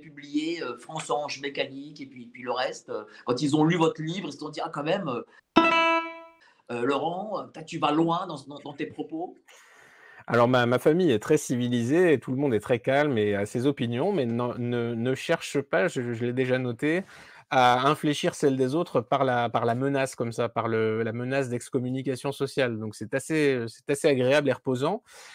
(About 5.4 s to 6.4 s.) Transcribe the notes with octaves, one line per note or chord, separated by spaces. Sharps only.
E4
E5
E4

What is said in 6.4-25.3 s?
Laurent, tu vas loin dans, tes propos alors ma, ma, famille est très civilisée et tout le monde est très calme et a ses opinions, mais ne, cherche pas, je, l'ai déjà noté, à infléchir celle des autres par la menace comme ça, par la menace d'excommunication sociale. Donc c'est assez agréable et reposant